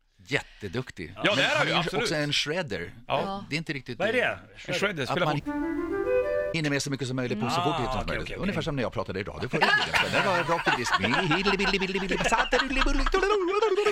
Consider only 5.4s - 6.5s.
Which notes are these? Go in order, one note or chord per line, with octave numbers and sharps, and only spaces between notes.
D4
E4
F4
G4
B4
D5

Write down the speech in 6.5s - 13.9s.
hinner med så mycket som möjligt på så Ah, fort som möjligt. okej. Ungefär som när jag pratade i radio förra tiden. Det var rakt i disk.